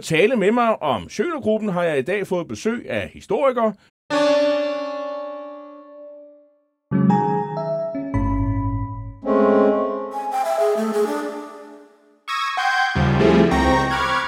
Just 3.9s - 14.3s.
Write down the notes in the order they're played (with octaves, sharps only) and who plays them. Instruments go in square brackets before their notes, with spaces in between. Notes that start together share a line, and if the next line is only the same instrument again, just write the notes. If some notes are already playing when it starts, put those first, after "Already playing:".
[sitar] C#4 D4
[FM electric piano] C#3 F#3 G#3 C#4
D#3 G#4 G#5 A#5
E5
C#4
G1 A2 C#4 B5
[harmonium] G#3 A3 C4 C#4
[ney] G#5
G5
E5
G#4
A3
G#4
D4
[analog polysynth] C#6 D#6 E6 G#6 A#6
F#5 G5 C6 G6 G#6
D#2 C#3 F3 G3
F3 G3 A3 C4 E4 G#4
C#2 C4 G5 A#5 C#6 A#6
B5 C#6 D6 F6 F#6 G#6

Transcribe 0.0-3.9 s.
tale med mig om Sjølergruppen har jeg i dag fået besøg af historiker